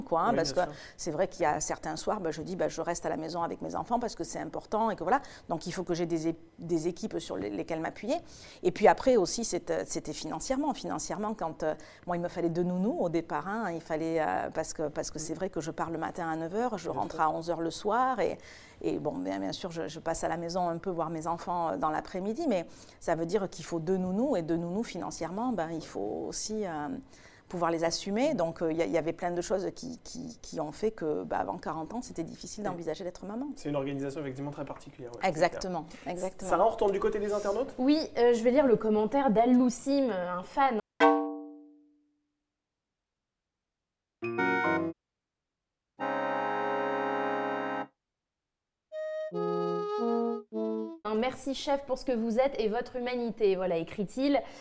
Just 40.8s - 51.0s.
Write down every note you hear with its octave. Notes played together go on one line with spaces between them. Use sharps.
D4 A#4 E5 G5 A#5 C#6
A#2 D#7
F#2 A#4 F#5
F#2 E3 D#5 C6
C#3 G#3 C4 C#4 D#4 A#5
D#5
F3 G#4
A#3
A3 E4